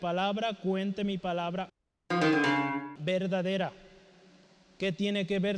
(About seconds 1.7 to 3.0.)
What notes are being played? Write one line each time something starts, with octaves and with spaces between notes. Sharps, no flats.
F3
D#3
D3
C#3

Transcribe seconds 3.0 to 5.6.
verdadera. ¿Qué tiene que ver